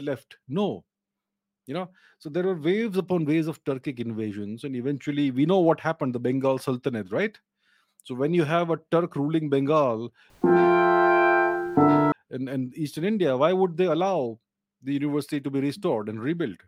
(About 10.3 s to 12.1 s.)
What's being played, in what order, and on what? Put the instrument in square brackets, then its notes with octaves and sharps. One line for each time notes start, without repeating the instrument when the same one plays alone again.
[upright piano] F3 [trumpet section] F4 A4 E5 G5
[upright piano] D3 [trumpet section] E4 A#4 E5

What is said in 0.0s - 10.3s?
left. No. You know, so there were waves upon waves of Turkic invasions, and eventually we know what happened the Bengal Sultanate, right? So when you have a Turk ruling Bengal